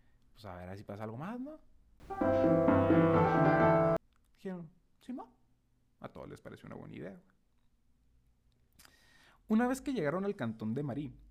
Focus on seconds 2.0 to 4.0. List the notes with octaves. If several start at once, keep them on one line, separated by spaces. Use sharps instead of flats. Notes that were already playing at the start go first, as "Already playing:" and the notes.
G4
G2 C4 E4
E3
G2
E3
E2 A4
G4
D3 E4
D4 G4
E2 E4 A4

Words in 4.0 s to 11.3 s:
Dijeron, sí, no. A todos les pareció una buena idea. güey. Una vez que llegaron al cantón de Marí,